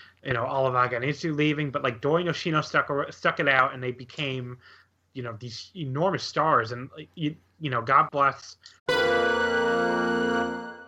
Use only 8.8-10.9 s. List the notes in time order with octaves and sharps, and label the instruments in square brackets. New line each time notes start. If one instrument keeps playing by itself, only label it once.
[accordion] F2 A#3 F#6 [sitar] B4